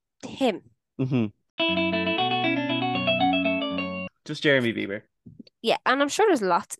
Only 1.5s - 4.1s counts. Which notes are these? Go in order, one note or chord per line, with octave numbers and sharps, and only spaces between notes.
E4
F#2
E4
A3 E4
E4
B2 F#4
F#4
C#4 E4
D4
B2 E4
F#4
F#2 C#5
E5
C#4 F#5
E5
A3 E5
D5
F#2
C#5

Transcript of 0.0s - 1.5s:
him. Mhm.